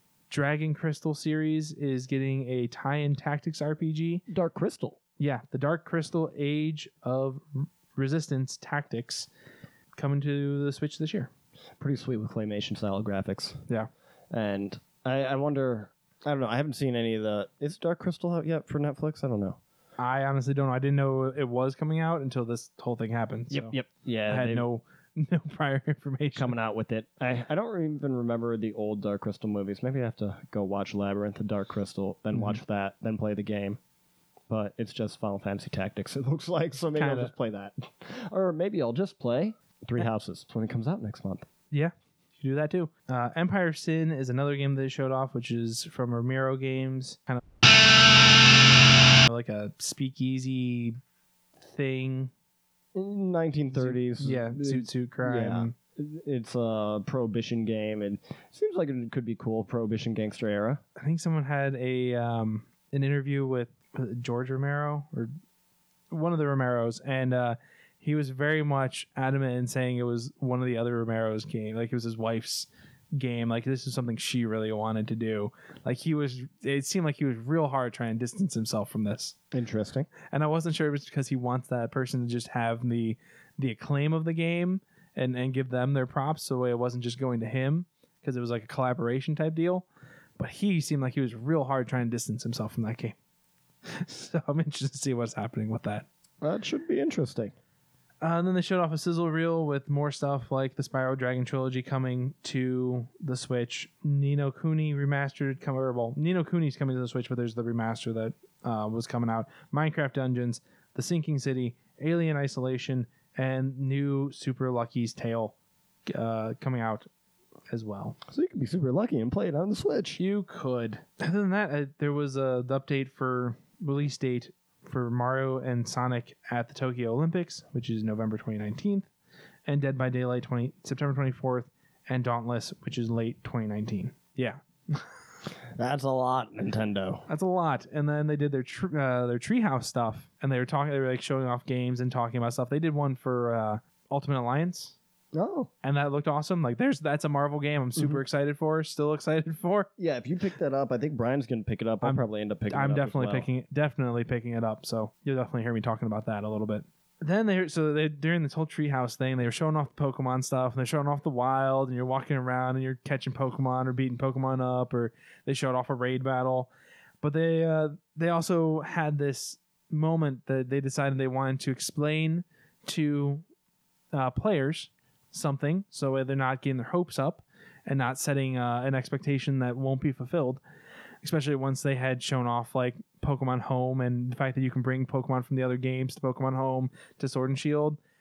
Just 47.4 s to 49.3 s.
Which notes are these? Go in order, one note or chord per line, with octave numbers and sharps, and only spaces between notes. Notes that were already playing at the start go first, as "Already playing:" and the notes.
C2 A3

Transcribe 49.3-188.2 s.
of like a speakeasy thing. In 1930s. Yeah, suit suit crime. Yeah. It's a prohibition game, and it seems like it could be cool. Prohibition gangster era. I think someone had a um, an interview with George Romero or one of the Romeros, and uh, he was very much adamant in saying it was one of the other Romeros' game, like it was his wife's game. Like this is something she really wanted to do. Like he was, it seemed like he was real hard trying to distance himself from this. Interesting. and I wasn't sure it was because he wants that person to just have the the acclaim of the game and and give them their props so it wasn't just going to him because it was like a collaboration type deal. But he seemed like he was real hard trying to distance himself from that game. so I'm interested to see what's happening with that. That should be interesting. Uh, and then they showed off a sizzle reel with more stuff like the Spyro Dragon trilogy coming to the Switch. Ni no Kuni remastered, come or well, Ni no Kuni's coming to the Switch, but there's the remaster that uh, was coming out. Minecraft Dungeons, The Sinking City, Alien Isolation, and new Super Lucky's Tale uh, coming out as well. So you can be super lucky and play it on the Switch. You could. Other than that, uh, there was uh, the update for release date for Mario and Sonic at the Tokyo Olympics, which is November 2019, and Dead by Daylight 20 September 24th, and Dauntless, which is late 2019. Yeah, That's a lot, Nintendo. that's a lot. And then they did their tr- uh, their Treehouse stuff, and they were talking, they were like showing off games and talking about stuff. They did one for uh, Ultimate Alliance. Oh, And that looked awesome. Like, there's that's a Marvel game. I'm super excited for. Still excited for. yeah. If you pick that up, I think Brian's going to pick it up. I'll I'm- probably end up picking. it up. I'm as definitely well. picking definitely picking it up. So you'll definitely hear me talking about that a little bit. Then they so they during this whole treehouse thing, they were showing off the Pokemon stuff and they're showing off the wild and you're walking around and you're catching Pokemon or beating Pokemon up or they showed off a raid battle. But they uh, they also had this moment that they decided they wanted to explain to uh, players something so they're not getting their hopes up and not setting uh, an expectation that won't be fulfilled especially once they had shown off like Pokemon Home and the fact that you can bring Pokemon from the other games to Pokemon Home to Sword and Shield,